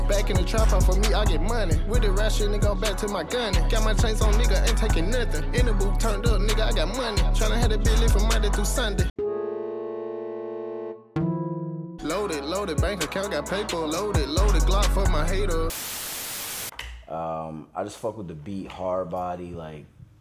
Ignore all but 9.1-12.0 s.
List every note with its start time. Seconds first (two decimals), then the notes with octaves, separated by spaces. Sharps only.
9.19 A#2 A3 G#4
11.16 D#3 F3 E4